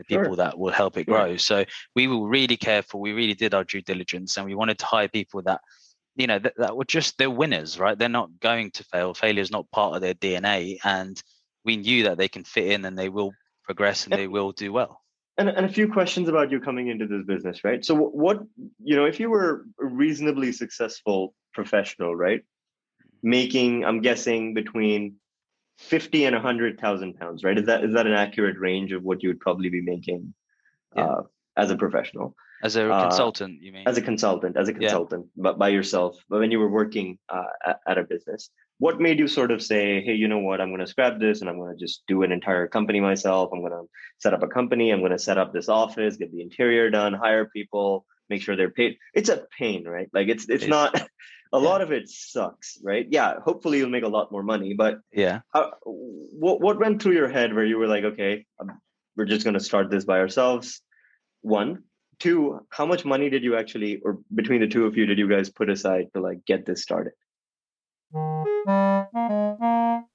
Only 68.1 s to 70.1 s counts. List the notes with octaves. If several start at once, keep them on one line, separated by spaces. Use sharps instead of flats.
D#3
G#4
G3
A#3
G#3
A#3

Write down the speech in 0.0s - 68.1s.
the people sure. that will help it grow. So we were really careful. We really did our due diligence, and we wanted to hire people that you know that, that were just they're winners, right? They're not going to fail. Failure is not part of their DNA, and we knew that they can fit in and they will progress and they will do well and, and a few questions about you coming into this business, right? So, what you know, if you were a reasonably successful professional, right, making, I'm guessing between fifty and a hundred thousand pounds, right? Is that is that an accurate range of what you would probably be making yeah. uh, as a professional? As a uh, consultant, uh, you mean? As a consultant, as a consultant, yeah. but by yourself. But when you were working uh, at, at, a business, what made you sort of say, "Hey, you know what? I'm going to scrap this, and I'm going to just do an entire company myself. I'm going to set up a company. I'm going to set up this office, get the interior done, hire people, make sure they're paid." It's a pain, right? Like it's it's, not. a yeah. lot of it sucks, right? Yeah. Hopefully, you'll make a lot more money, but yeah. How, what what went through your head where you were like, "Okay, um, we're just going to start this by ourselves." One, two how much money did you actually or between the two of you did you guys put aside to like get this started